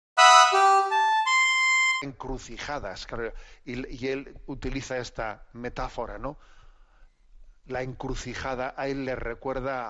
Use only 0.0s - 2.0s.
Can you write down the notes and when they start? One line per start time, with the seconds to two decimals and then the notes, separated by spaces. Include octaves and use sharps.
0.18 E5 F#5 B5 D#6 E6 F#6
0.53 G4
0.91 A5
1.26 C6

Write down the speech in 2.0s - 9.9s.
encrucijadas, y, él utiliza esta metáfora, ¿no? la encrucijada a él le recuerda